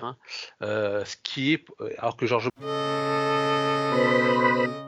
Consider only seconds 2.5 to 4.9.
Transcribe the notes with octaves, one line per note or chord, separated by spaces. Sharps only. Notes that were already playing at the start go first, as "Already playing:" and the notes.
C#3 A4 D#5
B2 B4 C5 B5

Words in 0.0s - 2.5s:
Hein. ce qui alors que Georges